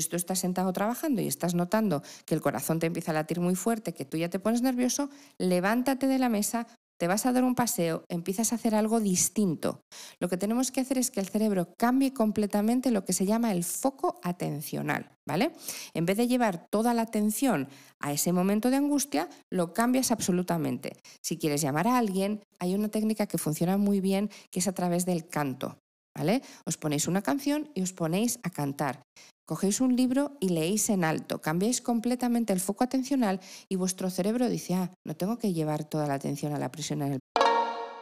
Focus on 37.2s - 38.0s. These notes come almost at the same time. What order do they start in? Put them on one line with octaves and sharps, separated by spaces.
A#3 C#5 A#4